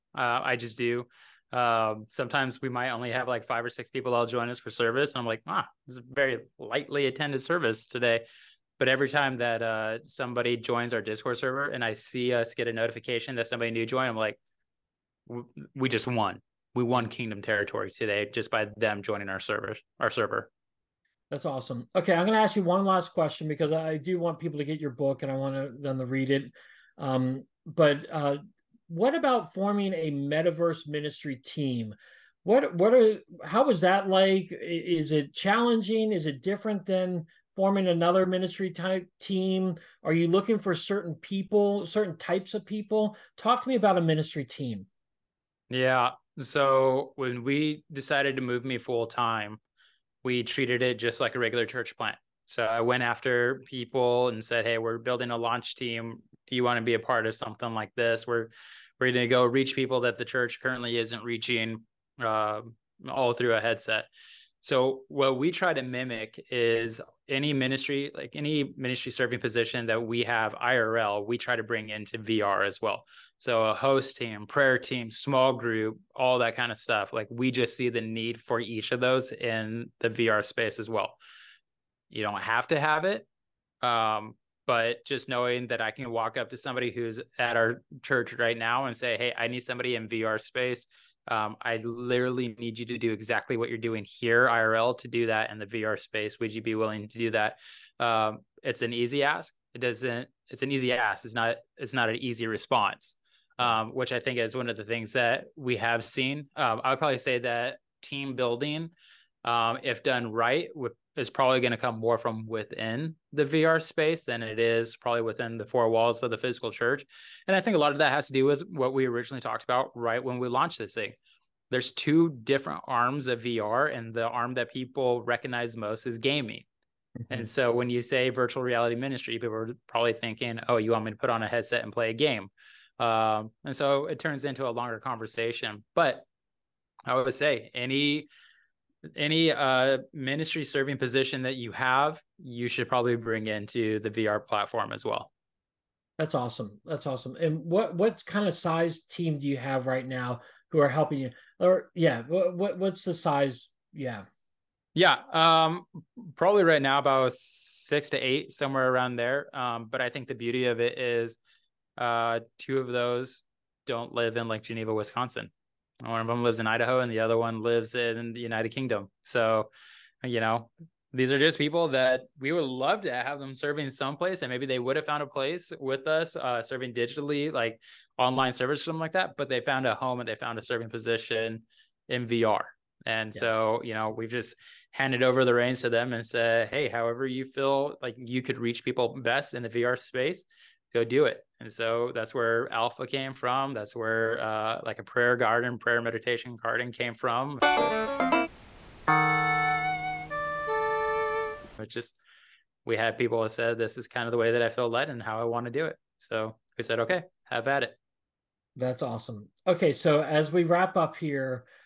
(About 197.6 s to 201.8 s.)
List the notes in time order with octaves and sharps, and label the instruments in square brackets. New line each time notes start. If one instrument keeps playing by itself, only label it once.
[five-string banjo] D4 F#4 D5 [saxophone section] F#5
[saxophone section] C3 E3 A#3 [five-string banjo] D4
[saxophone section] A3
C#4 C#5
[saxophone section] F3 C4 [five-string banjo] F5
[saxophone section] A#3 C4 [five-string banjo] E4
[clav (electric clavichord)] D#3 [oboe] A4 [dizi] F#5
[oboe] D5
[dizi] A4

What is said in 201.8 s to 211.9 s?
It just we had people that said this is kind of the way that I feel led and how I want to do it. So we said, okay, have at it. That's awesome. Okay, so as we wrap up here,